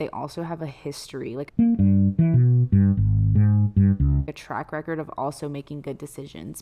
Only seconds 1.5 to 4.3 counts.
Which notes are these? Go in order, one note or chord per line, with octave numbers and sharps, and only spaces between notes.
A#3
G2
E3
B2
G2
G#1
G#2
G2
C#2